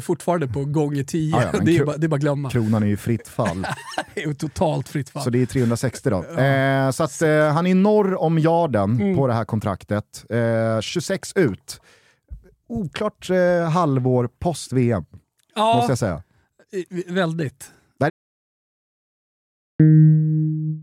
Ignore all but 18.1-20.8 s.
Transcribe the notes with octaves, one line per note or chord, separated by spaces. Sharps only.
D#3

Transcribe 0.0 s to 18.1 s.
fortfarande på gånger 10. Ja, ja, det, är bara, det är bara glömma. Kronan är ju fritt fall. Det är ju totalt fritt fall. Så det är 360 då. Eh, så att, eh, han är norr om yarden Mm. på det här kontraktet. Eh, 26 ut. Oklart eh, halvår post-VM, måste ja, jag säga. i- väldigt. Där